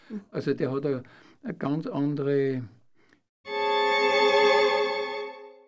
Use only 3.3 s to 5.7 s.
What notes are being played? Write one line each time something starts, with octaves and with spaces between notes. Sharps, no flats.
C4 G#4 C#5 A5 C#6 A6